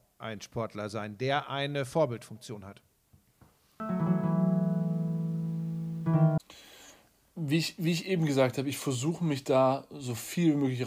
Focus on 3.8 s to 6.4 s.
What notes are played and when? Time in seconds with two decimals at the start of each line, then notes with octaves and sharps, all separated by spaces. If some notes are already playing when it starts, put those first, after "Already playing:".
Already playing: A3
3.89 F#3
3.99 E3
4.06 F#3
4.23 E3
6.06 E3
6.13 D#3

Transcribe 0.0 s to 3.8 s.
ein Sportler sein, der eine Vorbildfunktion hat?